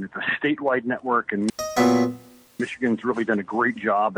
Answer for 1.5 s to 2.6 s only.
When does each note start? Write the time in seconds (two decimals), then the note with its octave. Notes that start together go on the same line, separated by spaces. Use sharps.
1.59 D#5
1.77 A#2 F#3 B3 E5